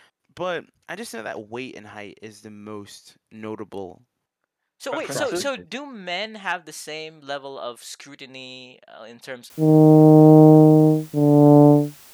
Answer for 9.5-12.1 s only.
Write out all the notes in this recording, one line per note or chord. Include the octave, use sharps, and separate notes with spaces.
D#3
D3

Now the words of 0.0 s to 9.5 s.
But I just know that weight and height is the most notable. So wait, so so do men have the same level of scrutiny uh, in terms